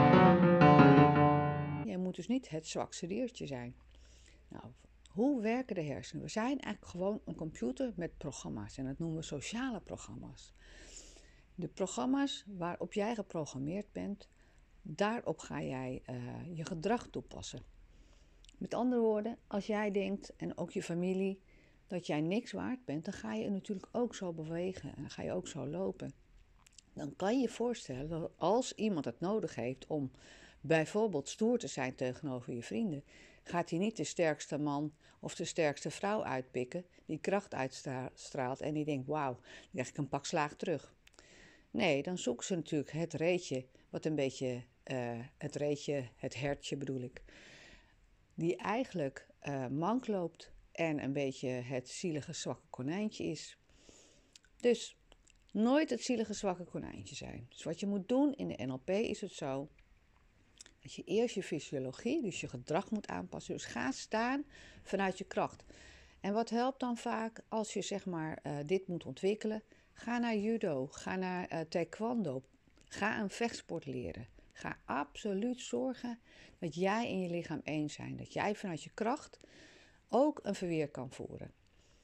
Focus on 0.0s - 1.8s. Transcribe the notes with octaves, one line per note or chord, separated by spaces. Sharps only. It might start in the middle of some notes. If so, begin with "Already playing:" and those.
Already playing: B2 D3 F3
F#3
F3
F3
D3
C#3
D3
D3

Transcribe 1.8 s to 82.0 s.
Jij moet dus niet het zwakste diertje zijn. Nou, hoe werken de hersenen? We zijn eigenlijk gewoon een computer met programma's en dat noemen we sociale programma's. De programma's waarop jij geprogrammeerd bent, daarop ga jij uh, je gedrag toepassen. Met andere woorden, als jij denkt, en ook je familie, dat jij niks waard bent, dan ga je natuurlijk ook zo bewegen en ga je ook zo lopen. Dan kan je je voorstellen dat als iemand het nodig heeft om bijvoorbeeld stoer te zijn tegenover je vrienden, gaat hij niet de sterkste man of de sterkste vrouw uitpikken die kracht uitstraalt en die denkt: wauw, dan krijg ik een pak slaag terug. Nee, dan zoeken ze natuurlijk het reetje, wat een beetje, uh, het reetje, het hertje bedoel ik, die eigenlijk uh, mank loopt en een beetje het zielige zwakke konijntje is. Dus nooit het zielige zwakke konijntje zijn. Dus wat je moet doen in de NLP is het zo dat je eerst je fysiologie, dus je gedrag moet aanpassen. Dus ga staan vanuit je kracht. En wat helpt dan vaak als je zeg maar uh, dit moet ontwikkelen? Ga naar judo, ga naar taekwondo, ga een vechtsport leren. Ga absoluut zorgen dat jij en je lichaam één zijn. Dat jij vanuit je kracht ook een verweer kan voeren.